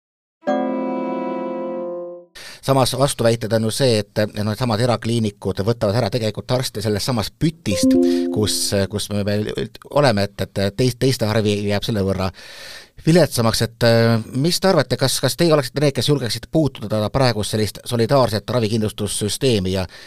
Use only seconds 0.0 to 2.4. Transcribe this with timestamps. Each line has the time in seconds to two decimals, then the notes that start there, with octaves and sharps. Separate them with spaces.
0.47 F3 F#3 A3 C4 E4 D5 F#5 D6